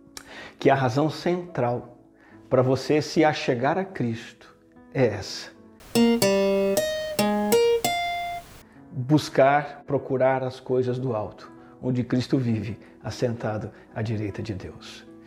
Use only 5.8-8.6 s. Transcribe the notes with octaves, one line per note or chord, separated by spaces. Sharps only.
A#3
G3
D#5
G#3
A#4
F5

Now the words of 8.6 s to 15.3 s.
buscar, procurar as coisas do alto, onde Cristo vive, assentado à direita de Deus.